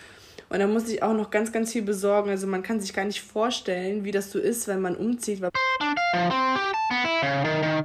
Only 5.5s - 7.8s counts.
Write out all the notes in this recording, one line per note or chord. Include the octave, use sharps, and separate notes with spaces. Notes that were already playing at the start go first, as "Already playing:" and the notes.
C5
D4
F5
F3
C4
G4
A5
B3
E4
C#3
D#3
D#3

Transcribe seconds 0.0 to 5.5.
Und da musste ich auch noch ganz, ganz viel besorgen. Also man kann sich gar nicht vorstellen, wie das so ist, wenn man umzieht, weil